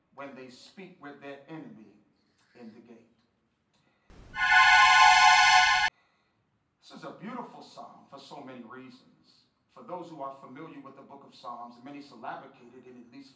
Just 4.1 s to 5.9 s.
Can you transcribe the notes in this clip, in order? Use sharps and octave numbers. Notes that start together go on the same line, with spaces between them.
F#5 G#5 A5 C6 F#6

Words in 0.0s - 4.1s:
when they speak with their enemy in the gate.